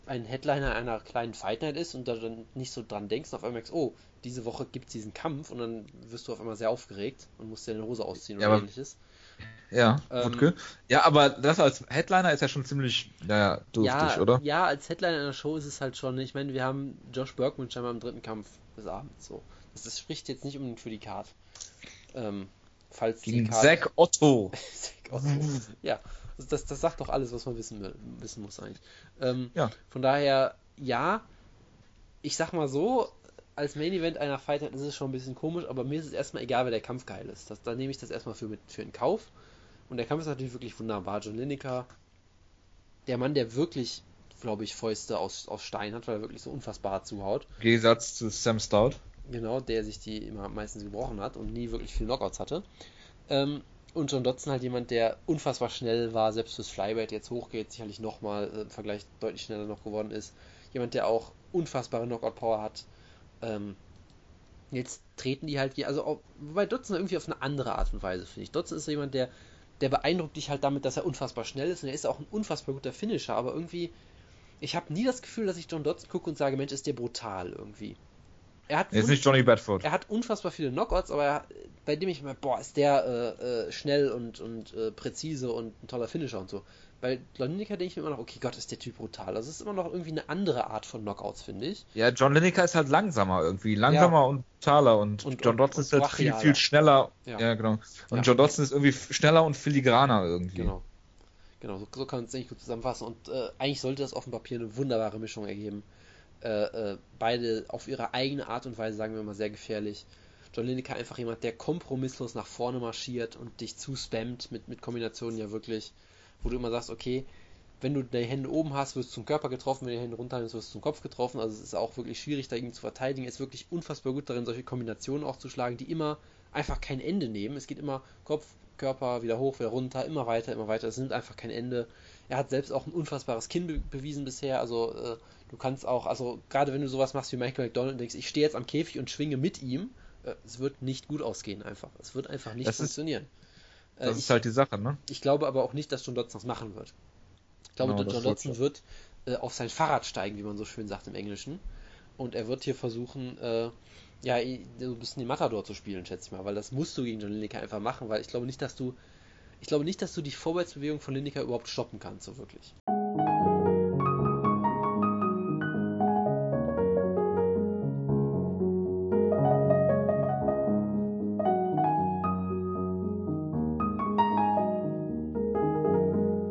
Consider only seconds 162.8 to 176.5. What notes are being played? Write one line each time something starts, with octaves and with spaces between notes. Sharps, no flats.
G#3 F#5
D#3 F#5
G#5
F#2
G#4
G#4
F#3 A#4
C#3
C#6
D#6
C#2
D#6
G#2 C#6
A#5
G#3
C#6
G#2
D#6
F#3 D#6
D#3
F#6
G#2
G#3 F#5
G#5
F#5
C#3 D#5
D#2 C#5
C#5
F#2 A#4
C#5
F#3
G#4
F#2
A#4
G#3
C#3
C#2
F#2
F#3
F#2
G#3 A#4
D#5
C#3
F#5
D#5
F#2
D#5
G#3 C#5
D#5
C#3
D#5
F#5
C#2
D#5
G#2
G#3
G#2
D#5
F#3 F#5
D#3
F#5
G#5
F#2
F#2 D#6
F#3
F#2
G#3
D#3
D#2
G#2 D#6
C#6
G#3
A#5
G#2
G#5
F#3 D#5
D#3
D#2
G#3 A#4
G#4
D#3
A#4
F#2 G#4
A#4
G#3 A#4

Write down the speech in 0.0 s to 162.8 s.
ein Headliner einer kleinen Fight Night ist und da dann nicht so dran denkst und auf einmal merkst, oh, diese Woche gibt es diesen Kampf und dann wirst du auf einmal sehr aufgeregt und musst dir deine Hose ausziehen Ja, oder ähnliches. Ja, Ähm, Wutke. Ja, aber das als Headliner ist ja schon ziemlich, naja, dürftig, ja, oder? ja, als Headliner einer Show ist es halt schon, ich meine, wir haben Josh Bergman scheinbar im dritten Kampf des Abends, so. Das, das spricht jetzt nicht unbedingt für die Card. Ähm, falls die Card... Zack Otto. Zack Otto. ja, also das, das sagt doch alles, was man wissen, will- wissen muss eigentlich. Ähm, Ja. Von daher, ja, ich sag mal so, als Main Event einer Fight Night ist es schon ein bisschen komisch, aber mir ist es erstmal egal, wer der Kampf geil ist. Das, da nehme ich das erstmal für, mit, für in Kauf. Und der Kampf ist natürlich wirklich wunderbar. John Lineker, der Mann, der wirklich, glaube ich, Fäuste aus, aus Stein hat, weil er wirklich so unfassbar hart zuhaut. Im Gegensatz zu Sam Stout. Genau, der sich die immer meistens gebrochen hat und nie wirklich viele Knockouts hatte. Ähm, und John Dodson halt jemand, der unfassbar schnell war, selbst fürs Flyweight jetzt hochgeht, sicherlich nochmal äh, im Vergleich deutlich schneller noch geworden ist. Jemand, der auch unfassbare Knockout-Power hat. Ähm, jetzt treten die halt hier, also auch, wobei Dodson irgendwie auf eine andere Art und Weise, finde ich. Dodson ist so jemand, der, der beeindruckt dich halt damit, dass er unfassbar schnell ist und er ist auch ein unfassbar guter Finisher, aber irgendwie, ich habe nie das Gefühl, dass ich John Dodson gucke und sage, Mensch, ist der brutal irgendwie. Er hat Jetzt nicht Johnny Bedford. er hat unfassbar viele Knockouts, aber er, bei dem ich immer, boah, ist der äh, äh, schnell und, und äh, präzise und ein toller Finisher und so. Bei Lineker denke ich mir immer noch, okay, Gott, ist der Typ brutal. Also es ist immer noch irgendwie eine andere Art von Knockouts, finde ich. Ja, John Lineker ist halt langsamer irgendwie. Langsamer und brutaler und, Und- John Dodson ist halt viel, viel schneller. Ja. Ja, genau. Und Ja. John Dodson ist irgendwie schneller und filigraner irgendwie. Genau. Genau, so, so kann man es eigentlich gut zusammenfassen. Und äh, eigentlich sollte das auf dem Papier eine wunderbare Mischung ergeben. Äh, äh, beide auf ihre eigene Art und Weise, sagen wir mal, sehr gefährlich. John Lineker einfach jemand, der kompromisslos nach vorne marschiert und dich zuspammt mit, mit Kombinationen ja wirklich, wo du immer sagst, okay, wenn du die Hände oben hast, wirst du zum Körper getroffen, wenn du die Hände runter hast, wirst du zum Kopf getroffen. Also es ist auch wirklich schwierig, dagegen zu verteidigen. Er ist wirklich unfassbar gut darin, solche Kombinationen auch zu schlagen, die immer einfach kein Ende nehmen. Es geht immer Kopf, Körper, wieder hoch, wieder runter, immer weiter, immer weiter. Es nimmt einfach kein Ende. Er hat selbst auch ein unfassbares Kinn be bewiesen bisher. Also äh, du kannst auch, also gerade wenn du sowas machst wie Michael McDonald und denkst, ich stehe jetzt am Käfig und schwinge mit ihm, äh, es wird nicht gut ausgehen einfach. Es wird einfach nicht Das ist- Äh, Das ich, ist halt die Sache, ne? ich glaube aber auch nicht, dass John Dodson das machen wird. Ich glaube, Genau, John Dodson wird äh, auf sein Fahrrad steigen, wie man so schön sagt im Englischen. Und er wird hier versuchen, äh, ja, so ein bisschen den Matador zu spielen, schätze ich mal, weil das musst du gegen John Lineker einfach machen, weil ich glaube nicht, dass du, ich glaube nicht, dass du die Vorwärtsbewegung von Lineker überhaupt stoppen kannst, so wirklich.